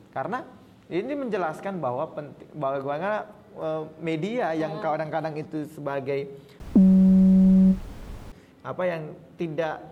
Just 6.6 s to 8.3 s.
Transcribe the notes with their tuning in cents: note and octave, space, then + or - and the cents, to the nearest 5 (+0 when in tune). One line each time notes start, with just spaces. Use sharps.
F#3 +35